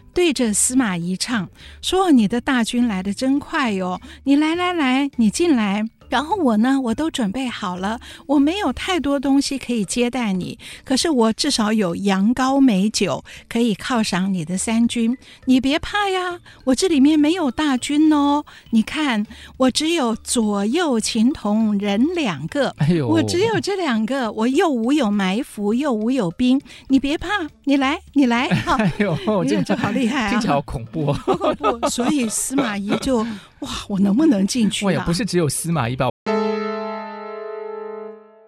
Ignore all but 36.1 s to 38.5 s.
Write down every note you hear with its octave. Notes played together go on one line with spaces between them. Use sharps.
G#3 A4 E5